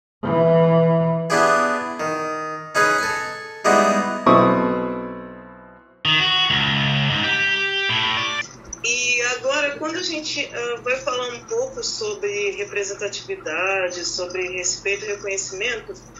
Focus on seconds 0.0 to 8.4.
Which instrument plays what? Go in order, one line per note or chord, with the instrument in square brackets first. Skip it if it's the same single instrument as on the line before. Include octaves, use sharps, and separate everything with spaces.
[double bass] E3
[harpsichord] B3 D4 E4 G4 G#4
D#3
C#4 D#4 G#4 B4 C#5
A4 G#5
G3 G#3 B3 D#4 E4 F#4
[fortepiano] B1 B2 C4 E4 C#6 D#6
[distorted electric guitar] D#3
F#4
C#2
G#2
G4
A2
D5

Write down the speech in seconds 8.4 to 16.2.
E agora, quando a gente uh, vai falar um pouco sobre representatividade, sobre respeito e reconhecimento,